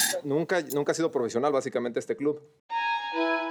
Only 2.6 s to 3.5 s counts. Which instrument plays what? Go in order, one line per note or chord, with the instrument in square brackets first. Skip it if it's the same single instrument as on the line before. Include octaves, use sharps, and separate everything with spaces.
[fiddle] G#5 A#5
[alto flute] E4 [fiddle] B4 G#5